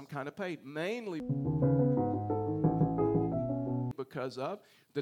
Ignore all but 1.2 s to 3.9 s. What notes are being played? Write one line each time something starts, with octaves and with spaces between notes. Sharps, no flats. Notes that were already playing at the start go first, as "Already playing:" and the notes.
Already playing: B3
C#3
D#2
C#3 B4
B3
G#2
G#2
G#2 A4
D#3
A1
A1
A2 G#4
A1
B2 E5
C#4
B2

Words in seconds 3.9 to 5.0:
because of the